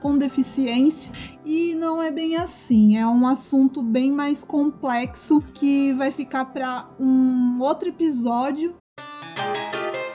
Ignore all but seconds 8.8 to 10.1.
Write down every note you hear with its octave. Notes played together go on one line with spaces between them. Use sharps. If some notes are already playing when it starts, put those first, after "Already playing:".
D4
E3
A#2 G#3 D5 G5
G#3 E4 G#5 A#5
A3 F4 G4 D#5
C5